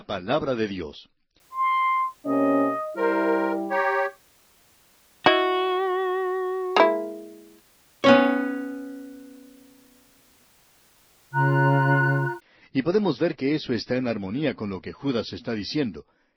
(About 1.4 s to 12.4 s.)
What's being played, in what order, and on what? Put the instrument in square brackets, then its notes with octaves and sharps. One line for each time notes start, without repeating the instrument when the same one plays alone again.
[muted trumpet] C6
[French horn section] C3 A#3 C#4 [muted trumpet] D#5
[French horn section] G3 E4 [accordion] A#4 [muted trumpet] C5
[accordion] G4 C#5 [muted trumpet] A#5
[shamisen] E4 D#5 [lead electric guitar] F#4
[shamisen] G#3 A#3 E4
[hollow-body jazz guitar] B3 C#4 C#5
[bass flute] C#3 [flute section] F4 A#5 F#6